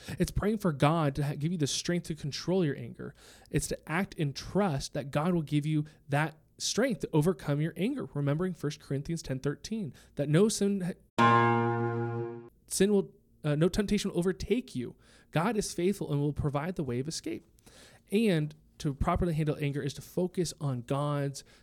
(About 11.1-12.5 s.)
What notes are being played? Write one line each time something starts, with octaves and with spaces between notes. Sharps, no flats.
A#2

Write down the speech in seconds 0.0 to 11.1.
It's praying for God to give you the strength to control your anger, it's to act in trust that God will give you that strength to overcome your anger. Remembering 1 corinthians 10.13 that no sin